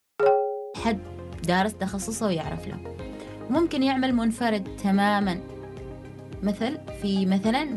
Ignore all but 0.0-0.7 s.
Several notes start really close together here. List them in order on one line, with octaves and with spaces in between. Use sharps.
G#4 C#5 G5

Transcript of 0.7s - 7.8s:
حد دارس تخصصه ويعرف له. ممكن يعمل منفرد تماما. مثل في مثلا